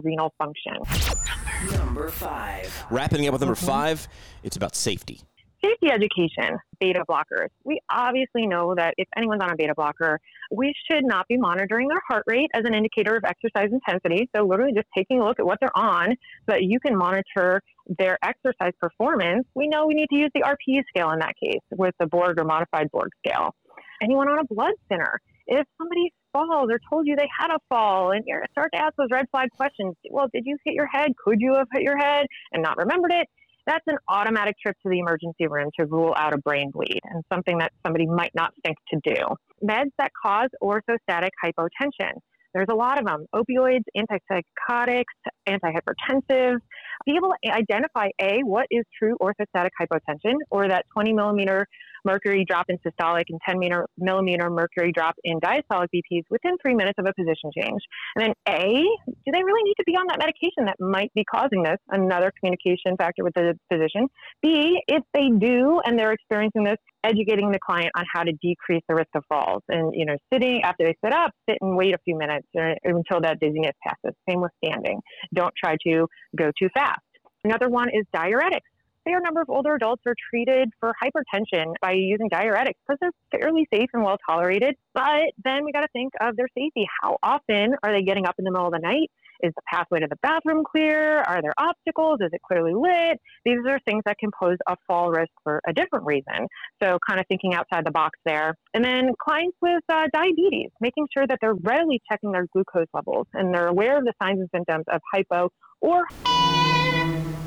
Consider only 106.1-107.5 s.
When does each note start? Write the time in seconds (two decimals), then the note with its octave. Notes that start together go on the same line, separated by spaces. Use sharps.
106.26 D#3 F3 C#4 B4
106.84 D#3 E3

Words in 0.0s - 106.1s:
renal function. Number five. Wrapping up with number mm-hmm. five, it's about safety safety education, beta blockers. We obviously know that if anyone's on a beta blocker, we should not be monitoring their heart rate as an indicator of exercise intensity. So, literally just taking a look at what they're on so that you can monitor their exercise performance. We know we need to use the RPE scale in that case with the Borg or modified Borg scale. Anyone on a blood thinner, if somebody falls or told you they had a fall and you start to ask those red flag questions, well, did you hit your head? Could you have hit your head and not remembered it? That's an automatic trip to the emergency room to rule out a brain bleed and something that somebody might not think to do. Meds that cause orthostatic hypotension. There's a lot of them opioids, antipsychotics, antihypertensive. Be able to identify A, what is true orthostatic hypotension, or that 20 millimeter mercury drop in systolic and 10 millimeter mercury drop in diastolic BPs within three minutes of a position change. And then A, do they really need to be on that medication that might be causing this? Another communication factor with the physician. B, if they do and they're experiencing this, educating the client on how to decrease the risk of falls. And, you know, sitting after they sit up, sit and wait a few minutes uh, until that dizziness passes. Same with standing. Don't try to go too fast. Another one is diuretics fair number of older adults are treated for hypertension by using diuretics because they're fairly safe and well tolerated. But then we got to think of their safety. How often are they getting up in the middle of the night? Is the pathway to the bathroom clear? Are there obstacles? Is it clearly lit? These are things that can pose a fall risk for a different reason. So, kind of thinking outside the box there. And then clients with uh, diabetes, making sure that they're readily checking their glucose levels and they're aware of the signs and symptoms of hypo or